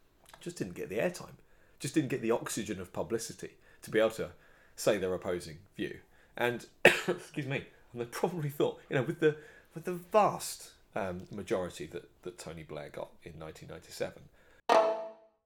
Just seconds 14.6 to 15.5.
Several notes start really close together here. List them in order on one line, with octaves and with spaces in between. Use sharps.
A#3 E3 A3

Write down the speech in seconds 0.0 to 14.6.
just didn't get the airtime, just didn't get the oxygen of publicity to be able to say their opposing view. And excuse me, and they probably thought, you know, with the with the vast um, majority that that Tony Blair got in 1997,